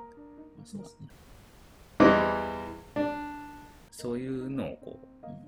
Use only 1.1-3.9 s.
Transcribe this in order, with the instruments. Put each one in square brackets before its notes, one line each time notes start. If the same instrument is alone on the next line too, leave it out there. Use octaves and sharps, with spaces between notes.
[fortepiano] E2 E3 G3 C5 D#5 D6
D4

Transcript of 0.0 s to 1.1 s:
あ、そうですね。